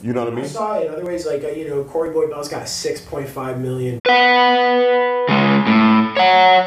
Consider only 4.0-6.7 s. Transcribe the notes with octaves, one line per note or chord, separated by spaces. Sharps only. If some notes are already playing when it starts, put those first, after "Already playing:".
B4 F#5
C#3 G#3
A2
C#5 F#5